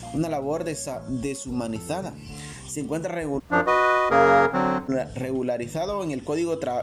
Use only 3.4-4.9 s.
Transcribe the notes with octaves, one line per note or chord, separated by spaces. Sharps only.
F#2 F3 D4
F#4 B4 D#5
F#2 C#3 A#3 G#4 A#4
D3 F#3 C4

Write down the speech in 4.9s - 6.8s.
regularizado en el Código